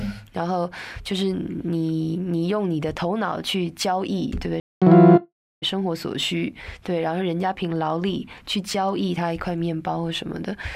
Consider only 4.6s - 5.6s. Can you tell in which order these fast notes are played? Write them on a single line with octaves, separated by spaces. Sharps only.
F#3 E3 F4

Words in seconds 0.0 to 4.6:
然后就是你你用你的头脑去交易，对不对？